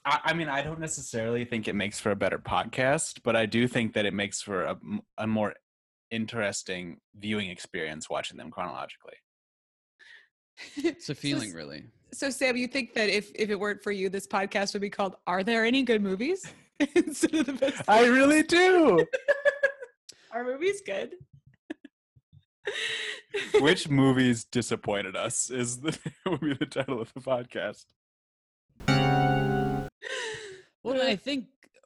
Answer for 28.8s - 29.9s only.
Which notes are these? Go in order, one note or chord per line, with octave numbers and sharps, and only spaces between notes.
C#3 G#3 C4 G4 F#5 F6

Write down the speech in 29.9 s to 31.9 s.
Well, I think